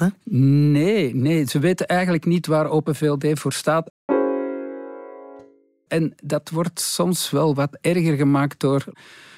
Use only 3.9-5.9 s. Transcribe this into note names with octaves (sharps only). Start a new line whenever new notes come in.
C#4 E4 F#4 G#4 A#4 C5